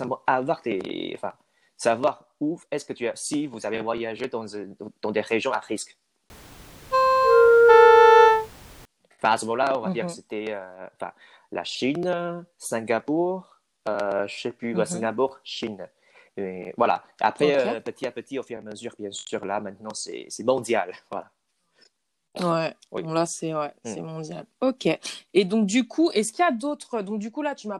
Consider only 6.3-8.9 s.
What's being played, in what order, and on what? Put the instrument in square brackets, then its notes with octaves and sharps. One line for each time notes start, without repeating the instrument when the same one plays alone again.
[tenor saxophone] C5
[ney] A#4
[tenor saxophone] A4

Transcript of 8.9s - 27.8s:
Enfin, à ce moment-là, on va dire que mhm. c'était euh, enfin, la Chine, Singapour, je sais plus, mm Singapour, Chine. Et voilà. Après, euh, petit à petit, au fur et à mesure, bien sûr, là, maintenant, c'est mondial. Voilà. Ouais, oui. là c'est ouais, mm. c'est mondial. Ok. Et donc du coup, est-ce qu'il y a d'autres Donc du coup là, tu m'as